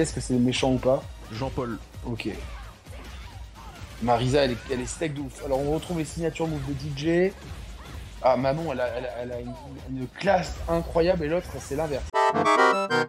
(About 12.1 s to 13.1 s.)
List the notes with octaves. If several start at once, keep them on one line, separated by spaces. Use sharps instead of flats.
G4 A4 D#5 E5 A5 B5
G2 D3 E3 A3 A#3
D#4 G#4 E5 C#6 D6
C4 F#4 G4 A#4 D#5 B5
G3 E6
B2 D#3 B3 A#4 C6 G6